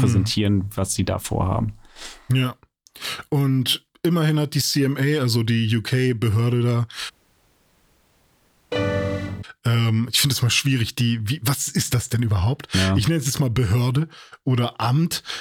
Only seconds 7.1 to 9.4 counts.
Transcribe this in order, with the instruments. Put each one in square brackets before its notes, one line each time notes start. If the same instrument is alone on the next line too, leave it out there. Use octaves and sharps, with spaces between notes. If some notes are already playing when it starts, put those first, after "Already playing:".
[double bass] F#1 G#2 [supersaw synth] D4 B6 [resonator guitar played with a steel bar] B4 D5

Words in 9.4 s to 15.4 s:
ähm, ich finde es mal schwierig, die, wie, was ist das denn überhaupt? Ja. Ich nenne es jetzt mal Behörde oder Amt